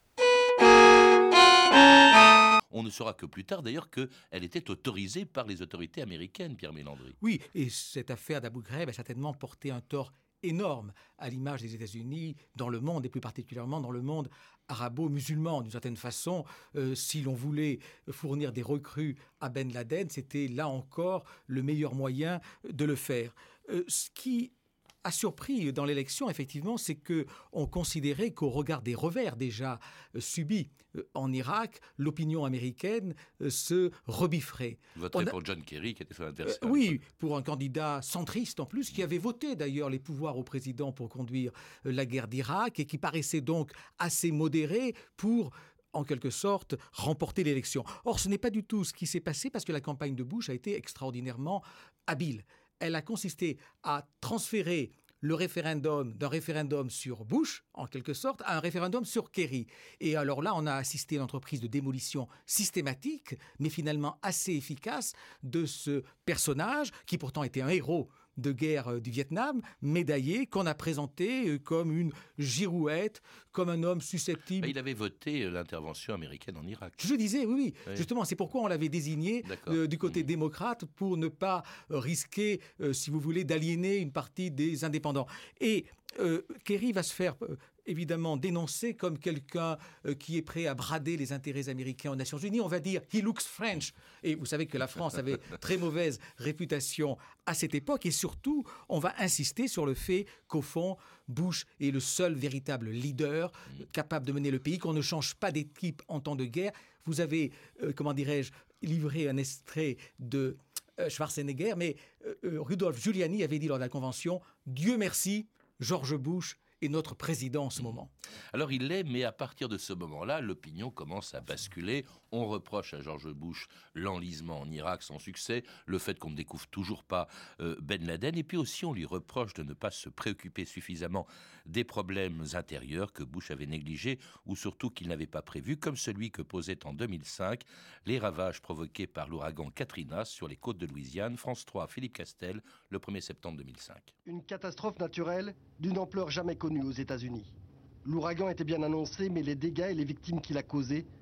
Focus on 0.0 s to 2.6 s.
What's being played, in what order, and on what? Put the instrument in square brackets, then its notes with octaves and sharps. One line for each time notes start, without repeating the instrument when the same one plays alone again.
[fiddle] B4
[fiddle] A#3 G#4 [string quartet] F#4
[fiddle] F4 F#5
[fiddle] C#4 [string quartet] A5 A#5 G6
[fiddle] A3 D#6